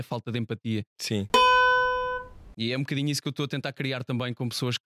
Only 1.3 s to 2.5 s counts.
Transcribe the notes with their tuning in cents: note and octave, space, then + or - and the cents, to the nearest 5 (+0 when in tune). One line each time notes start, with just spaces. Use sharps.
B4 +30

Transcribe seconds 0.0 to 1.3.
a falta de empatia. Sim.